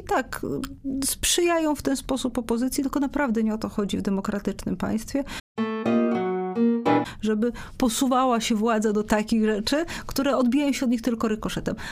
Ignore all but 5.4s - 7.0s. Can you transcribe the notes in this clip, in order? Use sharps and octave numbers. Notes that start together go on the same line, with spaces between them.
A3
A#3 F4 G4 D#5
F#3 F#4
A#3
B2 E3 G3 D4 A#4 B4